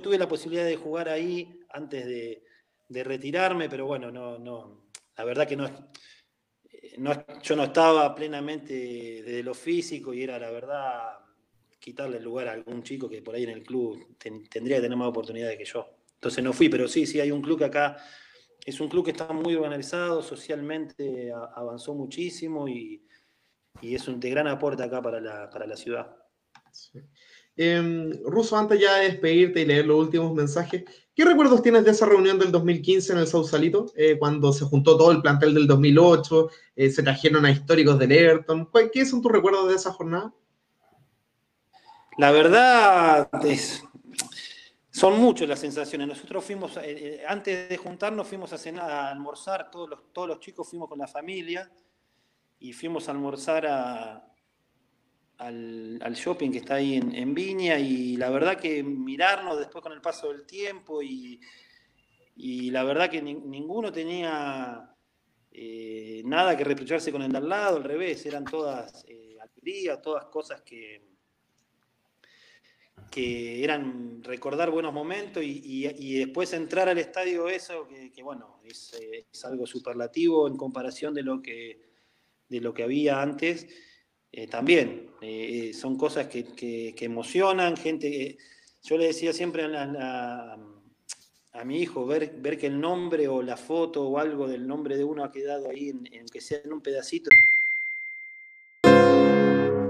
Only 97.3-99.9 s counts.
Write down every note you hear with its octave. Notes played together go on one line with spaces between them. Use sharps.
C7
G#2 C#3 F4 B4 C5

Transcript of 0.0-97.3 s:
tuve la posibilidad de jugar ahí antes de, retirarme, pero bueno, no, no, la verdad que no, no, yo no estaba plenamente de lo físico y era la verdad quitarle el lugar a algún chico que por ahí en el club tendría que tener más oportunidades que yo. Entonces no fui, pero sí, sí, hay un club que acá es un club que está muy organizado, socialmente avanzó muchísimo y, es un de gran aporte acá para la, ciudad. Em, Ruso, antes ya de despedirte y leer los últimos mensajes, ¿qué recuerdos tienes de esa reunión del 2015 en el Sausalito, eh, cuando se juntó todo el plantel del 2008, eh, se trajeron a históricos del Everton? ¿Qué son tus recuerdos de esa jornada? La verdad es, son muchas las sensaciones. Nosotros fuimos, eh, eh, antes de juntarnos, fuimos a cenar, a almorzar, todos los, todos los chicos fuimos con la familia y fuimos a almorzar al, shopping que está ahí en, Viña y la verdad que mirarnos después con el paso del tiempo y, la verdad que ninguno tenía eh, nada que reprocharse con el de al lado, al revés, eran todas alegrías, todas cosas que que eran recordar buenos momentos y, después entrar al estadio eso, que, bueno, es, algo superlativo en comparación de lo que, de lo que había antes, eh, también eh, son cosas que, emocionan, gente, yo le decía siempre a, mi hijo, ver, que el nombre o la foto o algo del nombre de uno ha quedado ahí, en, que sea en un pedacito